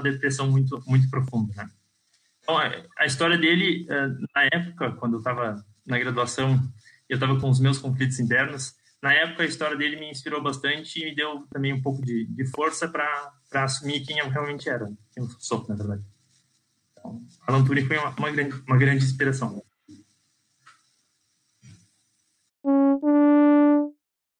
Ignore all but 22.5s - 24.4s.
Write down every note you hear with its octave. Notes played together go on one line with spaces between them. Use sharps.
C#4
D4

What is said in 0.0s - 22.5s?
depressão muito, muito profunda. Né? Então, a, a, história dele, uh, na época, quando eu estava na graduação, eu estava com os meus conflitos internos. Na época, a história dele me inspirou bastante e me deu também um pouco de, de força para assumir quem eu realmente era, quem eu sou, na verdade. Então, Alan Turing foi uma, uma, grande, uma grande inspiração.